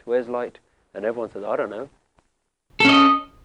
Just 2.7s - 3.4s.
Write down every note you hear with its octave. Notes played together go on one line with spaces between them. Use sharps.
C#4 A4 D#5